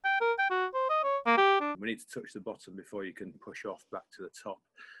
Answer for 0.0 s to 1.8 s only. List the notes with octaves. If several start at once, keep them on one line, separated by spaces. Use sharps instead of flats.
G5
A#4
G5
F#4
C5
D#5
C#5
A#3
G4
D4